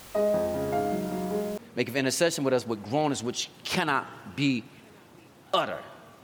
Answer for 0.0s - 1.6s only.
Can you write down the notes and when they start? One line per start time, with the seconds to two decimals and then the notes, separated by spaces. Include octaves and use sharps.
0.15 G#3 D#5
0.34 F2
0.54 C#3
0.72 G#2 F5
0.92 F#3
1.11 F#3
1.30 G#3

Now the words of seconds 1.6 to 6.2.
making intercession with us with groanings which cannot be uttered.